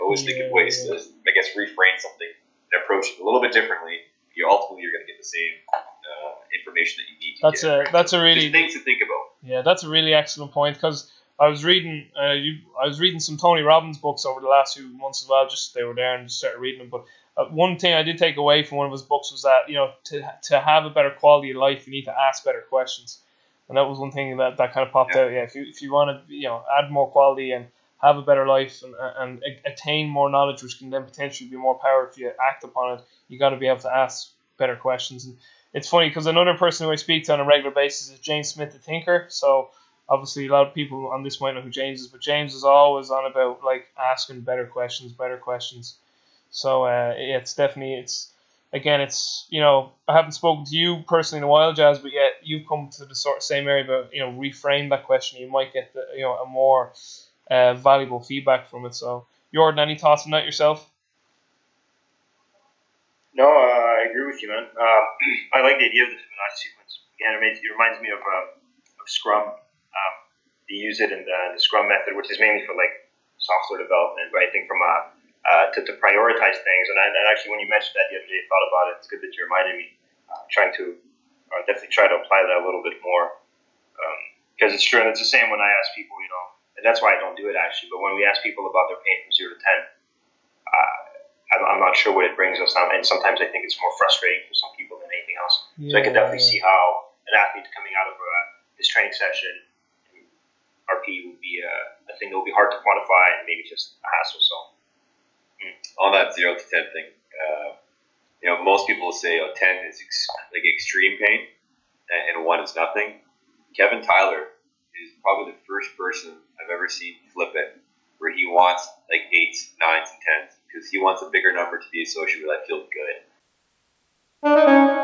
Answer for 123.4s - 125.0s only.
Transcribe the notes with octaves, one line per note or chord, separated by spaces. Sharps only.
D4
D#4
C#4